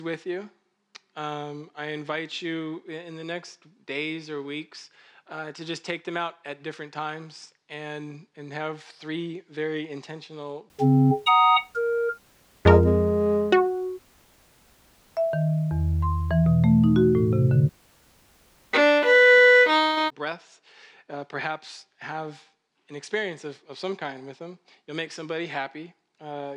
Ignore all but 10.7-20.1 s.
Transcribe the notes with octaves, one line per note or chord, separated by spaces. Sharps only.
C#3 C4
F#5 A#5 D#6
A#4
F2 G#3 A#4
G#3
F#4
E5
D#3
E2
C6
E3
B2
A3
D#4
F#4
A2
C3
D3
D4
B4
D#4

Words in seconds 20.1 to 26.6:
breaths. Uh, perhaps have an experience of, of some kind with them. You'll make somebody happy. Uh,